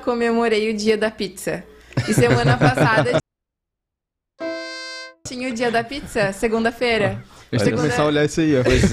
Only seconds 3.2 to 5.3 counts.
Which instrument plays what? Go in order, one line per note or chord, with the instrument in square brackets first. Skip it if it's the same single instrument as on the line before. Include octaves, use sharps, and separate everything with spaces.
[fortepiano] E4 [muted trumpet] C5